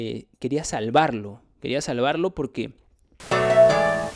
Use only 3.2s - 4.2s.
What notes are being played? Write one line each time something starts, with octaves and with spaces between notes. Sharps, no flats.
B2 F#3 A3 D5
E5
A2 E3 G#3 D5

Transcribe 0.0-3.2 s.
quería salvarlo. Quería salvarlo porque